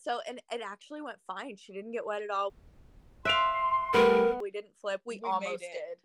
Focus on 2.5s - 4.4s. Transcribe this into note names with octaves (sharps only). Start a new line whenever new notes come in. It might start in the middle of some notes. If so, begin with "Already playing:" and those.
E5 F5 C6 F#6 D7 F7
G3 A3 B3 A#4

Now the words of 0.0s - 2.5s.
So, and it actually went fine. She didn't get wet at all.